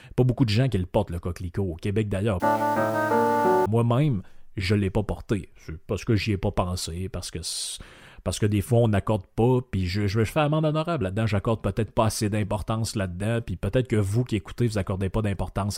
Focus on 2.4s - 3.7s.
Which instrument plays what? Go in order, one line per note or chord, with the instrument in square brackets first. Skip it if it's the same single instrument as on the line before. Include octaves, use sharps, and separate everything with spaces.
[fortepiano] A2 [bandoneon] D4
[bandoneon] D4
[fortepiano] A2 [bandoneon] D#4
[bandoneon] D#4
[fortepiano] A#3 [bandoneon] D4
[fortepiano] F#3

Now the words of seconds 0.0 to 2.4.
pas beaucoup de gens qui le portent le coquelicot au Québec d'ailleurs.